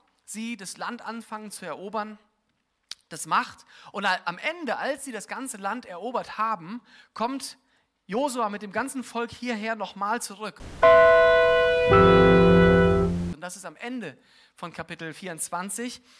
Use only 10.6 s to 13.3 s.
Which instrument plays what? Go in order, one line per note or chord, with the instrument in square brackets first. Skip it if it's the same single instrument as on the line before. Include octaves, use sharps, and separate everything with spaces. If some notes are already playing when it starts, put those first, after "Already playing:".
[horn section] B4 [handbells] E5 [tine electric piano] C6
[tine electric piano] G#1 G4 E6 [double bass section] F2 F3